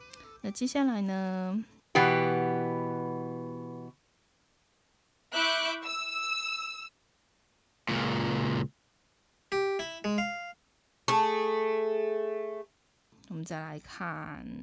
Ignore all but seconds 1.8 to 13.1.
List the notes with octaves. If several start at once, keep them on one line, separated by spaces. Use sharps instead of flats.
B2 E3 B3 G4
E4 E5 C#6 D6 F#6 G6
E6
C#2 A#2
G4
E4
G#3
F5
A3 G#4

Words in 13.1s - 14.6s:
我们再来看